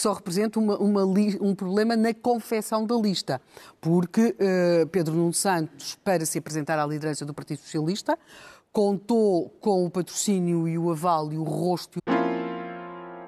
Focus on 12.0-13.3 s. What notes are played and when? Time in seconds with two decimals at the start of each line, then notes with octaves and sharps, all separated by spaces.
12.07 F3 A#3 C4 C#4 E4 F4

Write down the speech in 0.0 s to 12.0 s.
só representa uma, uma li- um problema na confecção da lista. Porque eh, Pedro Nuno Santos, para se apresentar à liderança do Partido Socialista, contou com o patrocínio e o aval e o rosto